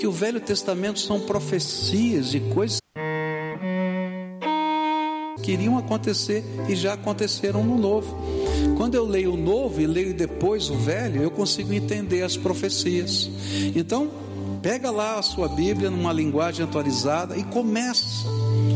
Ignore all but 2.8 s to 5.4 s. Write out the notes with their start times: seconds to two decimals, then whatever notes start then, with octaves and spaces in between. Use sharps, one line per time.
2.96 D#3
3.58 F#3
4.41 D#4